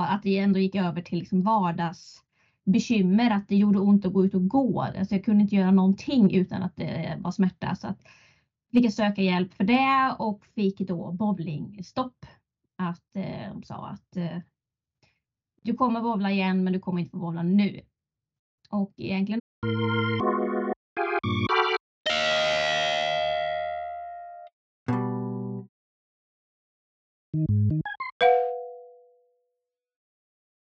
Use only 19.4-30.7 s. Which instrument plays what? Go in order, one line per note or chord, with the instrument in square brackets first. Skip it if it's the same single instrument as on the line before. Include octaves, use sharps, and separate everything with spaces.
[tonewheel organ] A2 A#4 C6
G#3 B3 F4 F#4
F4 G4 G#4 F5 G5 G#5
G2 A#2 C#6 D6
F#4 A4 G5 B5 D6 F6
[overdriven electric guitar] D#5 F5
[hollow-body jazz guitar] B2 G3
[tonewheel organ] D#3
G#2
D#3
G#5
C6
[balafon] B4 F5 F#5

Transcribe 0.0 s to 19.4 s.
att det ändå gick över till liksom vardagsbekymmer, att det gjorde ont att gå ut och gå. Alltså jag kunde inte göra någonting utan att det var smärta. Så att fick jag söka hjälp för det och fick då bowlingstopp. Att eh, de sa att eh, du kommer bowla igen men du kommer inte få bowla nu. Och egentligen